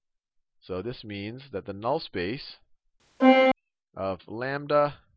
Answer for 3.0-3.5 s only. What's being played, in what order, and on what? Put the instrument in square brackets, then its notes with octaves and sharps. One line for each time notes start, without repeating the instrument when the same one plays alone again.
[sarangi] C4